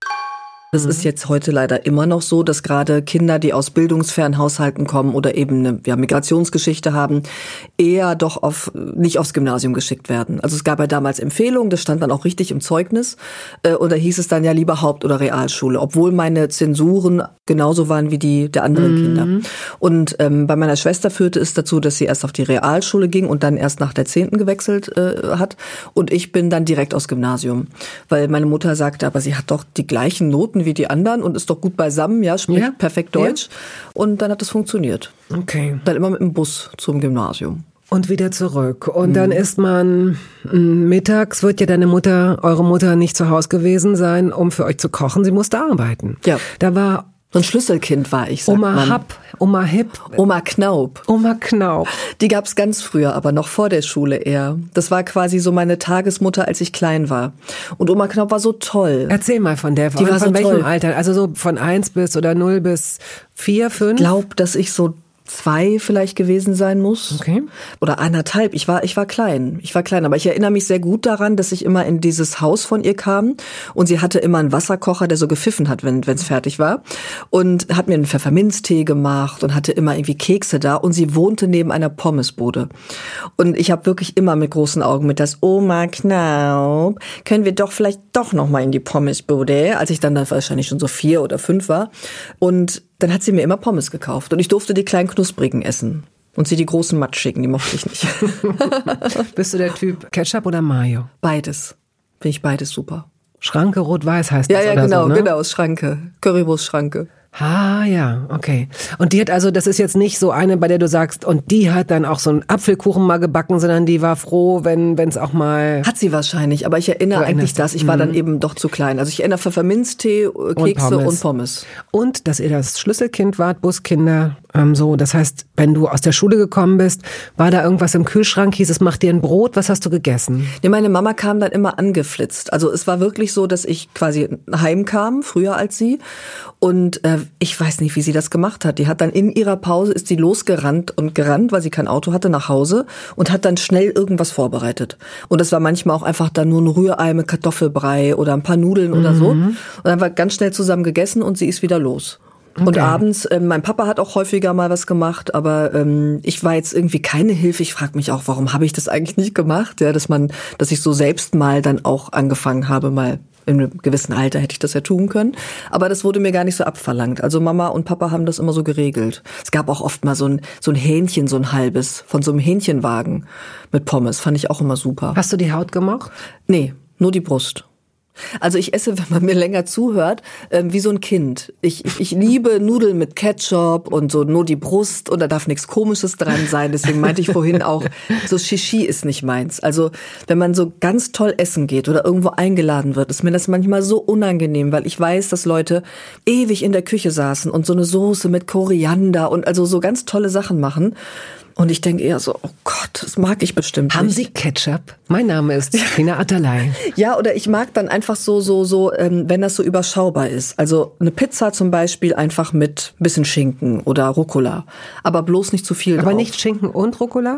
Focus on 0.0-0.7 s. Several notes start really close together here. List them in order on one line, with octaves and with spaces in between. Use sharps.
G6 C#6 G#5